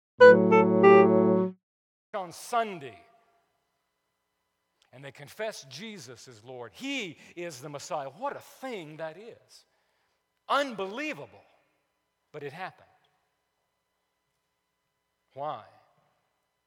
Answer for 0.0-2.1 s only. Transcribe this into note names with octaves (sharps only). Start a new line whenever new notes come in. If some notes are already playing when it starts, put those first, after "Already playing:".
A2 F#3 B4
A4
G4